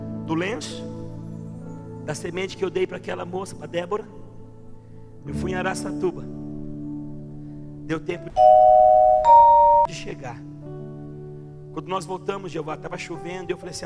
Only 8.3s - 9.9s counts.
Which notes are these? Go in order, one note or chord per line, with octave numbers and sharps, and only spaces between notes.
D#5 F#5
D5 A#5